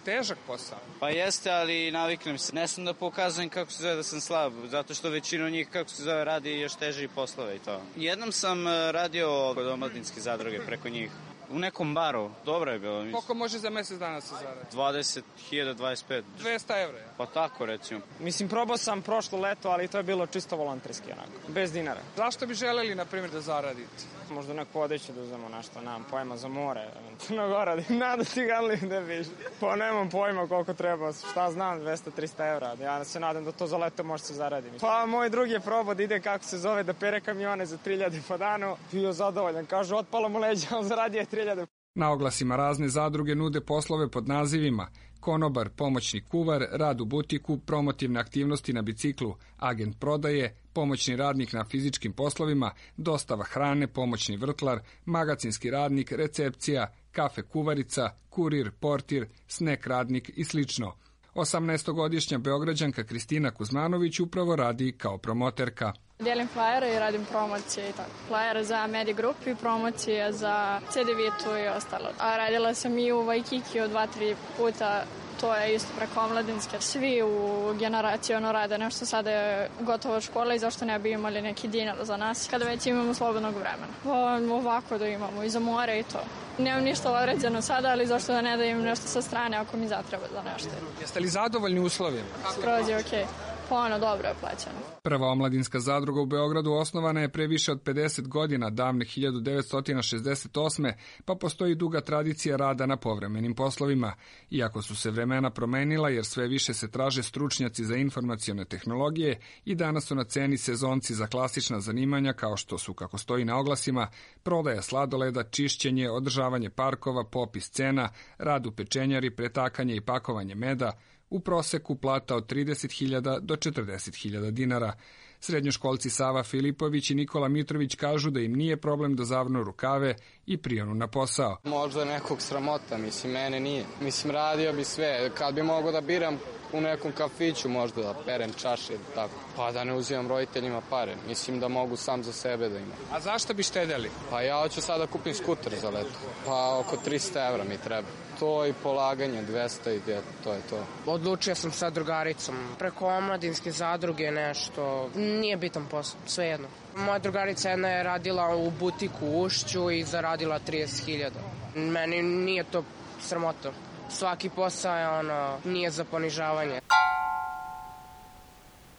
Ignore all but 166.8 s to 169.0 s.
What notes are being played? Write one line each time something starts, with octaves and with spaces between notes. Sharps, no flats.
F#5 G#5 A5 C6 F6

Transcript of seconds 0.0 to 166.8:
težak posao? Pa jeste, ali naviknem se. Ne sam da pokazujem kako se zove da sam slab, zato što većina njih kako se zove radi još teži poslove i to. Jednom sam eh, radio kod omladinske zadruge preko njih. U nekom baru. Dobro je bilo. Koliko može za mesec dana se zaradi? 20.000, 25. 200 evra. Pa tako recimo. Mislim, probao sam prošlo leto, ali to je bilo čisto volonterski onako. Bez dinara. Zašto bi želeli, na primjer, da zaradite? Možda neku odeću da uzmemo nešto, nemam pojma za more. Crno Gora, nada ti ganli da biš. Pa nemam pojma koliko treba, šta znam, 200-300 evra. Ja se nadam da to za leto može se zaraditi. Pa moj drugi je probao da ide kako se zove, da pere kamione za 3000 po danu. Bio zadovoljan, kaže, otpalo mu leđa, on zaradio 3000. Na oglasima razne zadruge nude poslove pod nazivima konobar, pomoćni kuvar, rad u butiku, promotivne aktivnosti na biciklu, agent prodaje, pomoćni radnik na fizičkim poslovima, dostava hrane, pomoćni vrtlar, magacinski radnik, recepcija, kafe kuvarica, kurir, portir, snek radnik i slično. 18-godišnja beograđanka Kristina Kuzmanović upravo radi kao promoterka. Dijelim flajere i radim promocije i tako. Flajere za Medi Group i promocije za CD Vitu i ostalo. A radila sam i u Vajkiki dva, tri puta to je isto preko omladinske. Svi u generaciji ono rade nešto sada je gotovo škola i zašto ne bi imali neki dinar za nas kada već imamo slobodnog vremena. Pa, ovako da imamo i za more i to. Nemam ništa određeno sada, ali zašto da ne da im nešto sa strane ako mi zatreba za nešto. Jeste li zadovoljni uslovima? Skroz je okej. Okay. Pa dobro je plaćeno. Prva omladinska zadruga u Beogradu osnovana je pre više od 50 godina, davne 1968. pa postoji duga tradicija rada na povremenim poslovima. Iako su se vremena promenila jer sve više se traže stručnjaci za informacione tehnologije i danas su na ceni sezonci za klasična zanimanja kao što su, kako stoji na oglasima, prodaja sladoleda, čišćenje, održavanje parkova, popis cena, rad u pečenjari, pretakanje i pakovanje meda, u proseku plata od 30.000 do 40.000 dinara. Srednjoškolci Sava Filipović i Nikola Mitrović kažu da im nije problem da zavnu rukave i prijonu na posao. Možda nekog sramota, mislim, mene nije. Mislim, radio bi sve. Kad bi mogao da biram u nekom kafiću možda da perem čaše ili tako. Pa da ne uzimam roditeljima pare. Mislim da mogu sam za sebe da imam. A zašto bi štedeli? Pa ja hoću sada da kupim skuter za leto. Pa oko 300 evra mi treba. To i polaganje 200 i to je to. Odlučio sam sa drugaricom. Preko omladinske zadruge nešto. Nije bitan posao, sve jedno. Moja drugarica jedna je radila u butiku u Ušću i zaradila 30.000. Meni nije to sramota svaki posao je ono, nije za ponižavanje,